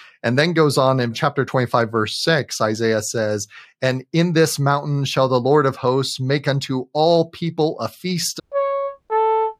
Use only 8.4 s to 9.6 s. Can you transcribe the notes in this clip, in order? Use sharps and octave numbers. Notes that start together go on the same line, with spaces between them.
C#5
A4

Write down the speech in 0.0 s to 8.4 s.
And then goes on in chapter 25, verse 6, Isaiah says, And in this mountain shall the Lord of hosts make unto all people a feast